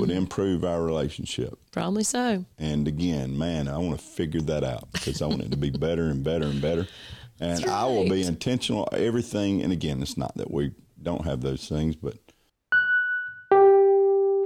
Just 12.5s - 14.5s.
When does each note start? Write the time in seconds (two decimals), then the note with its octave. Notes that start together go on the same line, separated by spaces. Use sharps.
12.72 F#6
13.52 G4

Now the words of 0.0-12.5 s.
would improve our relationship. Probably so. And again, man, I want to figure that out because I want it to be better and better and better. And I will be right. intentional. Everything, and again, it's not that we don't have those things, but